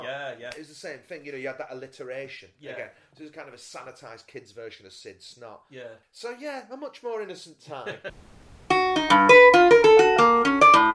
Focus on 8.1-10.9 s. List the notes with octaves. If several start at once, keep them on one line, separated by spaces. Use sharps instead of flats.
F#4
D#4
G2
B4
F4
A#4
A4
F#4
A#3
C#4
D5
A2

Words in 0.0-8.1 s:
Yeah, yeah. It was the same thing, you know, you had that alliteration. Yeah. Again. So it was kind of a sanitised kids version of Sid Snot. Yeah. So yeah, a much more innocent time.